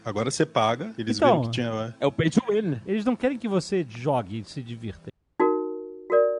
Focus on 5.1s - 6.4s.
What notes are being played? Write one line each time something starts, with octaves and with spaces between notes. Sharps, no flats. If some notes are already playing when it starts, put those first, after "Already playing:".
D#4 F#4 A#4
F#4 A#4 D5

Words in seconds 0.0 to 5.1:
Agora você paga, eles Então. viram que tinha. É o pay to win. Eles não querem que você jogue e se divirta.